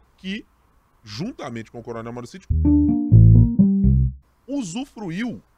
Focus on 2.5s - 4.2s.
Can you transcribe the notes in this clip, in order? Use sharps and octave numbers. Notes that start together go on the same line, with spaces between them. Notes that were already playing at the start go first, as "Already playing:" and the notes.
Already playing: D#2
D4
A#3
A1
A#3
G3
C2